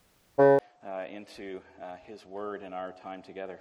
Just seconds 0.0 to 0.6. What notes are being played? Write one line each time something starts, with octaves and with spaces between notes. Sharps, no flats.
C#3